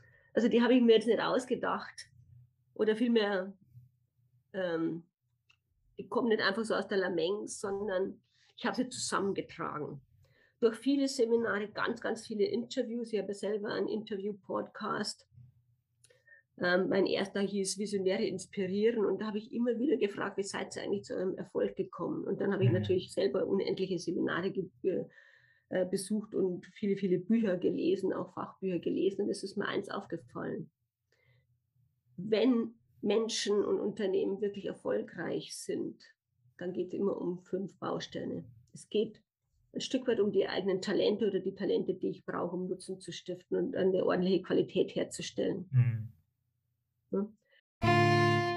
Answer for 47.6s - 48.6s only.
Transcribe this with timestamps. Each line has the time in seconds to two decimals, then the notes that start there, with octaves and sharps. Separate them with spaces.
47.83 A2 D3 F4